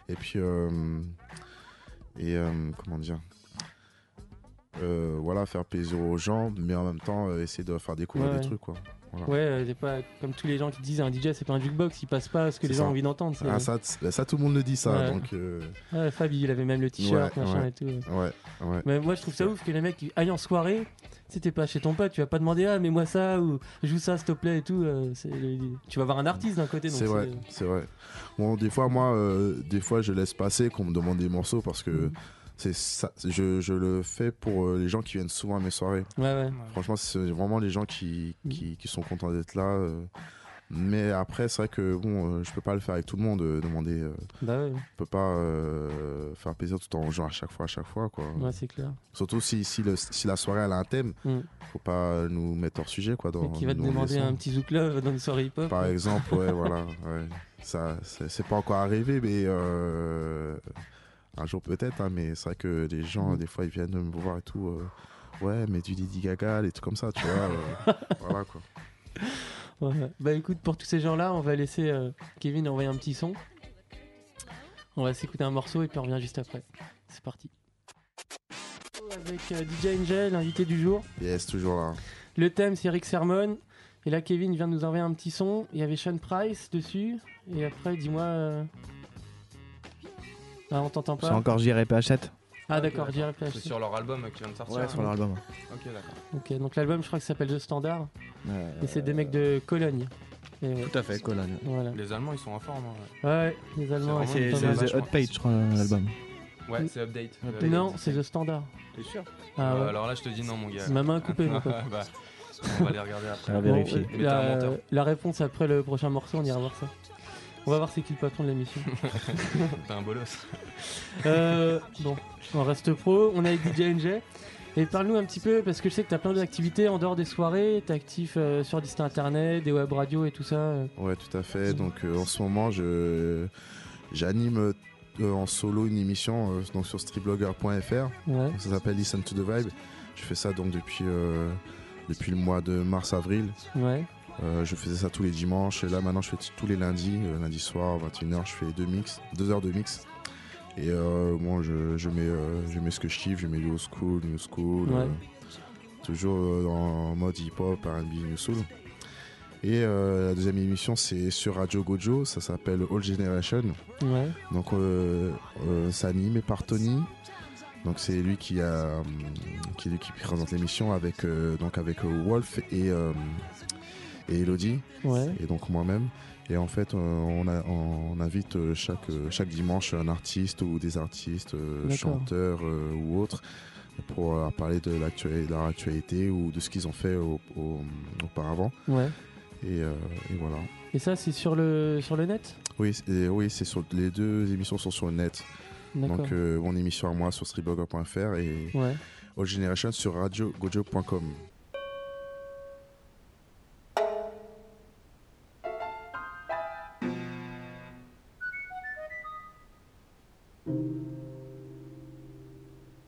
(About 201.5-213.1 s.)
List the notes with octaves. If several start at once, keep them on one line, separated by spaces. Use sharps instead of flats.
C#5
G#3 A3
F#4 A4 E5 F5
A4 F5 A5
C6 D#6 F6 G6
E5 G5 G#5 B5 D#6 A6
B2 F3
F#6
C#7
F#5
A6
D#5
B6
D#6
C3 D#3 E3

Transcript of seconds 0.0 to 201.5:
Et puis. et comment dire euh, voilà, faire plaisir aux gens, mais en même temps euh, essayer de faire découvrir Ouais, des ouais. trucs quoi. Ouais, euh, c'est pas comme tous les gens qui disent un DJ c'est pas un jukebox, il passe pas ce que les gens ont envie d'entendre. Ah, ça, t- ça, tout le monde le dit ça, Ouais. donc euh, Fab il avait même le t-shirt, Ouais, machin ouais. et tout. ouais, ouais. Mais moi je trouve ça ouf que les mecs qui aillent en soirée, si t'es pas chez ton pote, tu vas pas demander ah mais moi ça ou joue ça s'il te plaît et tout. euh, tu vas voir un artiste d'un côté. C'est vrai, c'est vrai. Bon, des fois, moi, euh, des fois, je laisse passer qu'on me demande des morceaux parce que Mm. C'est ça. Je, je le fais pour euh, les gens qui viennent souvent à mes soirées. Ouais ouais. Franchement, c'est vraiment les gens qui, Mm. qui, qui sont contents d'être là. euh. Mais après, c'est vrai que bon, euh, je peux pas le faire avec tout le monde. euh, demander, euh, Bah ouais, je peux pas faire plaisir tout en jouant à chaque fois, à chaque fois, quoi. ouais c'est clair. Surtout si, si, le- si la soirée elle a un thème, Mm. faut pas nous mettre hors sujet, quoi. Dans, Et qui va te demander un petit zouk love dans une soirée hip hop. Par exemple, ouais, voilà. Ouais. Ça, c'est pas encore arrivé, mais un jour peut-être. hein, mais c'est vrai que les gens, Mm. des fois, ils viennent me voir et tout. euh, ouais, mais du Lady Gaga, des trucs comme ça, tu vois. euh, voilà, quoi. Ouais. Bah écoute, pour tous ces gens-là, on va laisser euh, Kevin envoyer un petit son. On va s'écouter un morceau et puis on revient juste après. C'est parti. Avec DJ Angel, invité du jour. Yes, toujours là. Le thème c'est Rick Sermon. Et là, Kevin vient de nous envoyer un petit son. Il y avait Sean Price dessus. Et après, dis-moi. Euh, Ah, on t'entend C'est pas encore JRPH7 Ah, d'accord, j'y C'est sur leur album euh, qui vient de sortir. Ouais, sur leur album. Ok, d'accord. Ok, donc l'album, je crois que ça s'appelle The Standard. Et c'est des mecs de Cologne. Et Tout à fait, Cologne. Voilà. Les Allemands, ils sont en forme. hein, Ouais, les Allemands. C'est C'est c'est. The Hot Page, je crois, l'album. Ouais, Ouais, c'est Update. Update. Non, c'est The Standard. T'es sûr? Ah Euh, ouais. Alors là, je te dis non, mon gars. C'est ma main coupée, mon pote. Bah, on va les regarder après. À Bon, vérifier. euh, la réponse après le prochain morceau, on ira voir ça. On va voir c'est qui le patron de l'émission. T'es un bolos. Euh, bon, on reste pro, on est avec DJ NJ. Et parle-nous un petit peu, parce que je sais que tu as plein d'activités en dehors des soirées, tu es actif euh, sur des sites internet, des web radios et tout ça. Ouais, tout à fait. Donc euh, en ce moment, je j'anime euh, en solo une émission euh, donc sur streetblogger.fr. Ouais, Ça s'appelle Listen to the Vibe. Je fais ça donc depuis euh, depuis le mois de mars-avril. ouais, Euh, je faisais ça tous les dimanches. Et là maintenant, je fais tous les lundis, euh, lundi soir, 21h, je fais deux mix, deux heures de mix. Et euh, bon, je, je mets euh, je mets ce que je kiffe. Je mets old school, new school. Ouais. toujours en mode hip-hop, R&B, new soul. Et la deuxième émission, c'est sur Radio Gojo, ça s'appelle All Generation. ouais, Donc, c'est animé par Tony. Donc, c'est lui qui a, qui, qui présente l'émission avec donc avec Wolf et et Elodie ouais, et donc moi-même. Et en fait, euh, on, a- on invite euh, chaque euh, chaque dimanche un artiste ou des artistes, chanteurs ou autres pour parler de, de leur actualité ou de ce qu'ils ont fait au- au- auparavant. ouais. Et, euh, et voilà. Et ça, c'est sur le, sur le net? Oui, et oui, c'est sur les deux émissions sont sur le net. Donc euh, mon émission à moi sur streetblogger.fr et Ouais, All Generation sur radiogojo.com.